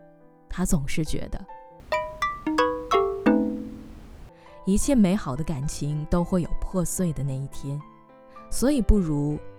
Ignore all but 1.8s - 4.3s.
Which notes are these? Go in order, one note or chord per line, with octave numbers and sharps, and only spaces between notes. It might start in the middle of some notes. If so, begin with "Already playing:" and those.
D#5 B5 D7
D6 B6
D#4
B4 B5 C#6 D#6 G#6
G4 A4 F5 C#6 E6
A3 C4 C#4 D#4 B4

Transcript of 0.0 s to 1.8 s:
她总是觉得。